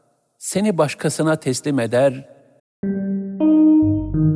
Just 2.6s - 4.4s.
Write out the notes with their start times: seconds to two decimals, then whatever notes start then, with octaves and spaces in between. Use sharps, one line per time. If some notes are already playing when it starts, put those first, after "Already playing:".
2.83 G3
3.40 D#4
3.82 G1
4.14 D#3